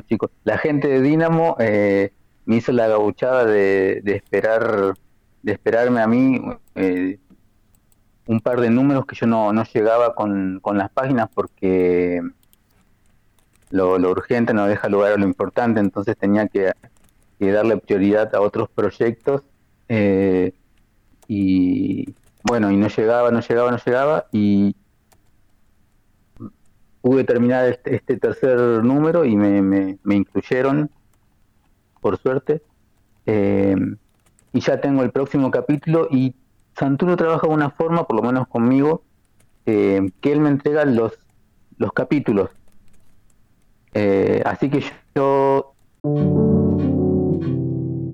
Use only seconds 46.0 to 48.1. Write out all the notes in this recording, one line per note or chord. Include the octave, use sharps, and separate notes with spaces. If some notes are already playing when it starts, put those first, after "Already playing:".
D3
F#2
A3
F#2
D3
C4
F#3
F#2
E3
C3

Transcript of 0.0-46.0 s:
chicos. La gente de Dinamo eh, me hizo la gauchada de, de esperar, de esperarme a mí eh, un par de números que yo no, no llegaba con, con las páginas porque lo, lo urgente no deja lugar a lo importante, entonces tenía que, darle prioridad a otros proyectos. eh, y bueno, y no llegaba, no llegaba, no llegaba, y pude terminar este, este tercer número y me, me, me incluyeron, por suerte, eh, y ya tengo el próximo capítulo, y Santuro trabaja de una forma, por lo menos conmigo, eh, que él me entrega los, los capítulos. Eh, así que yo